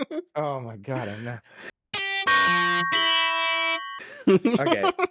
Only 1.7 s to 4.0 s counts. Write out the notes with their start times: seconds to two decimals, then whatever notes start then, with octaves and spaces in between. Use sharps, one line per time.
1.94 G4 G#4
2.27 F#2 B4 C#6 G6 A#6
2.47 F3
2.93 E4 B6 F#7 G7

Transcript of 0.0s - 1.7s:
oh my god, I'm not.